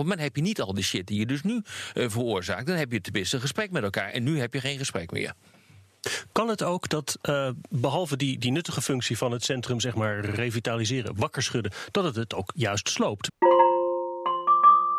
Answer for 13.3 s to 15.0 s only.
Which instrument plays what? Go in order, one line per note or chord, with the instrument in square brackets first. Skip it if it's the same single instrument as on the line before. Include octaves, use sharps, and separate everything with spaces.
[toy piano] F4 C5 A#5
C6
A#5
C6
D6
D6
D#6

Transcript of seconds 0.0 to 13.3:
Maar dan heb je niet al die shit die je dus nu eh, veroorzaakt. Dan heb je tenminste een gesprek met elkaar. En nu heb je geen gesprek meer. Kan het ook dat, eh, behalve die, die nuttige functie van het centrum, zeg maar, revitaliseren, wakker schudden, dat het het ook juist sloopt?